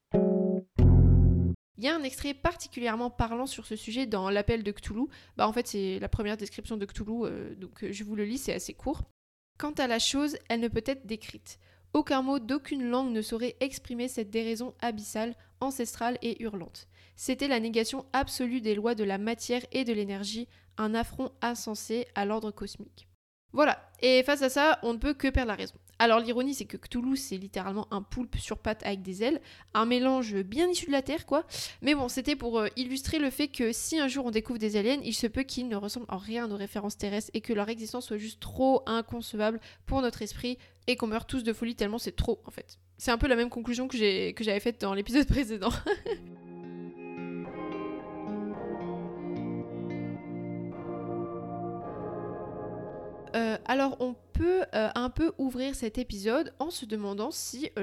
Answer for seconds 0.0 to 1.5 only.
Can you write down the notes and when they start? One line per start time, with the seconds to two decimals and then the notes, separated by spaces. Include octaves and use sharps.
0.14 F#3 G#3
0.79 F1 F2 B2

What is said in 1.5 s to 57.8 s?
Il y a un extrait particulièrement parlant sur ce sujet dans l'appel de Cthulhu. Bah en fait c'est la première description de Cthulhu, euh, donc euh, je vous le lis, c'est assez court. Quant à la chose, elle ne peut être décrite. Aucun mot d'aucune langue ne saurait exprimer cette déraison abyssale, ancestrale et hurlante. C'était la négation absolue des lois de la matière et de l'énergie, un affront insensé à l'ordre cosmique. Voilà, et face à ça, on ne peut que perdre la raison. Alors l'ironie, c'est que Cthulhu, c'est littéralement un poulpe sur pattes avec des ailes, un mélange bien issu de la Terre, quoi. Mais bon, c'était pour euh, illustrer le fait que si un jour on découvre des aliens, il se peut qu'ils ne ressemblent en rien à nos références terrestres et que leur existence soit juste trop inconcevable pour notre esprit et qu'on meurt tous de folie tellement c'est trop, en fait. C'est un peu la même conclusion que j'avais faite dans l'épisode précédent. Euh, alors on peut euh, un peu ouvrir cet épisode en se demandant si euh,